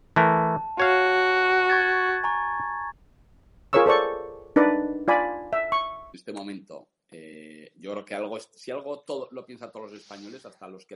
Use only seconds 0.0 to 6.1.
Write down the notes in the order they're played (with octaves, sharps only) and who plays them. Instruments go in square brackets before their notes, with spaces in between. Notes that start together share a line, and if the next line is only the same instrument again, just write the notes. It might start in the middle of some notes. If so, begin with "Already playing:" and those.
[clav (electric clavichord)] E3 A3 A#4 [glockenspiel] A5
[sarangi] F#4 [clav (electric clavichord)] C#5 F5
[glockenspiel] C#6 G#6 A6
G#5 A#5 C#6
[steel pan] F4 G#4 A#4 C#5 C#6 E6
A4 C5 D5 C#6
D4 D#4 B4 D5
F4 D5 G#5 B5
E5
C#6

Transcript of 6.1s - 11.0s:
este momento, eh, yo creo que algo, si algo todo, lo piensan todos los españoles, hasta los que